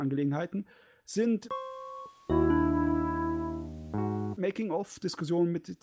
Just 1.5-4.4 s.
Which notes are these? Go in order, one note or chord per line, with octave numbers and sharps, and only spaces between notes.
C5 C#6
D#2 E4 F#4
D4
G#2 F#4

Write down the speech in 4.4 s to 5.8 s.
Making-of-Diskussionen mit